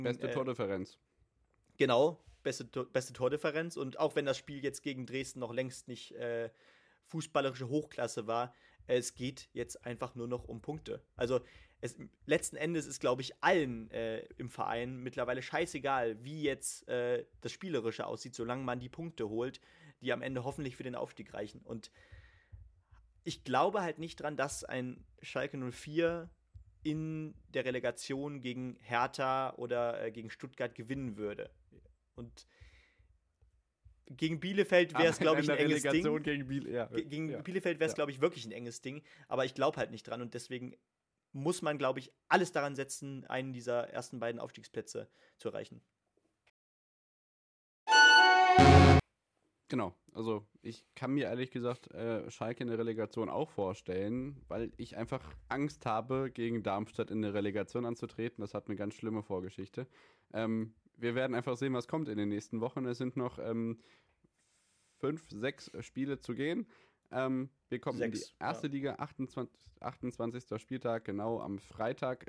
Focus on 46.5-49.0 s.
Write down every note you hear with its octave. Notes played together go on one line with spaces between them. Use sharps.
A5 F#6
F#4
F2 C#3